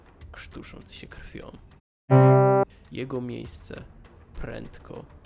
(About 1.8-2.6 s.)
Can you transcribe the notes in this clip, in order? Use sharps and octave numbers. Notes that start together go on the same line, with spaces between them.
C3 G3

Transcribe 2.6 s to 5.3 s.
Jego miejsce prędko